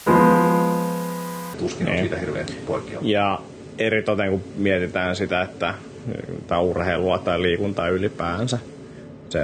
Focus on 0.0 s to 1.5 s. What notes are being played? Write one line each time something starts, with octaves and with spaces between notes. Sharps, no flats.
F3 G#3 B3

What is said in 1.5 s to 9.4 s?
tuskin on niin. siitä hirveän poikkeava. Ja eri toten kun mietitään sitä, että tai urheilua tai liikuntaa ylipäänsä, se,